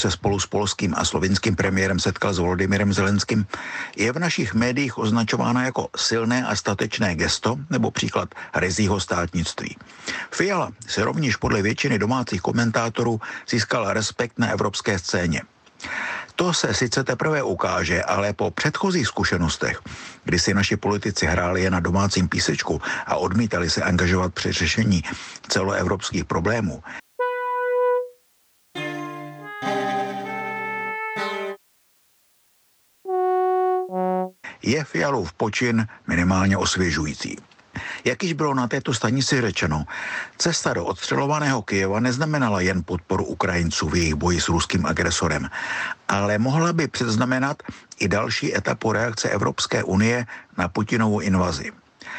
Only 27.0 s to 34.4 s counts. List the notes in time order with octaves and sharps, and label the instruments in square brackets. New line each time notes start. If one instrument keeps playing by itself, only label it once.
[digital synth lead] B4
[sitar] D3 F4
[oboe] G#4
[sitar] B2 G3
[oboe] A4
[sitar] G3 G#3
[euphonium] F#4
F#3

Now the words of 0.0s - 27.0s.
se spolu s polským a slovinským premiérem setkal s Volodymyrem Zelenským, je v našich médiích označována jako silné a statečné gesto nebo příklad rizího státnictví. Fiala se rovněž podle většiny domácích komentátorů získal respekt na evropské scéně. To se sice teprve ukáže, ale po předchozích zkušenostech, kdy si naši politici hráli jen na domácím písečku a odmítali se angažovat při řešení celoevropských problémů,